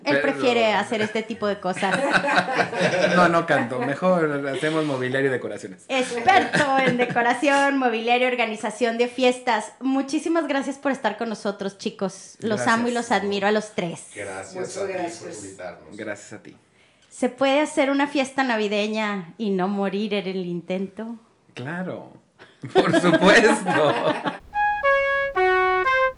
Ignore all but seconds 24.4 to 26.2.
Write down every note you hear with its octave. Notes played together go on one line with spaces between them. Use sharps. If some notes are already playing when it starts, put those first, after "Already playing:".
G#5
C#5
F#4
C5